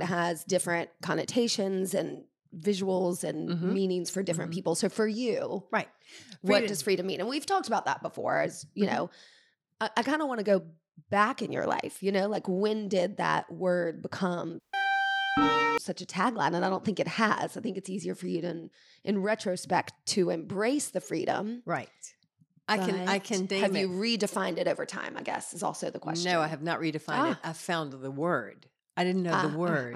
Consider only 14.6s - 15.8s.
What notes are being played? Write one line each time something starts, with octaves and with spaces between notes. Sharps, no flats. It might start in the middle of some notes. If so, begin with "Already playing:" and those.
G5
D4 A#4 E6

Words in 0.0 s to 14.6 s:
Mhm. has different connotations and visuals and Mhm. meanings for different Mhm. people. So for you, Right. what does freedom mean? And we've talked about that before. As you Mhm. know, I, I kind of want to go back in your life. You know, like when did that word become